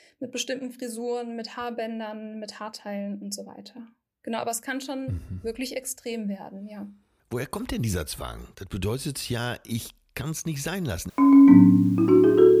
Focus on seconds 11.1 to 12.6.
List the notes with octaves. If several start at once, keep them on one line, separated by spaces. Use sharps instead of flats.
C#4
C#4
A2 F#3 B3 D4
E4
D4 F#4
E4 G#4
F#4 A4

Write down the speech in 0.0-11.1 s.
mit bestimmten Frisuren, mit Haarbändern, mit Haarteilen und so weiter. Genau, aber es kann schon mhm. wirklich extrem werden, ja. Woher kommt denn dieser Zwang? Das bedeutet ja, ich kann es nicht sein lassen.